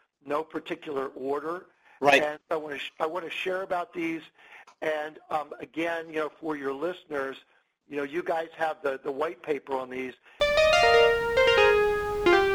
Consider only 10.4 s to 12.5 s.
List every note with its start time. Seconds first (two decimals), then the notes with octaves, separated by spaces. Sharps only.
10.41 D5
10.57 D#5
10.73 F5
10.83 A#4
10.94 A#4
11.37 C5
11.47 A#4
11.58 G#4
12.26 F4
12.33 G4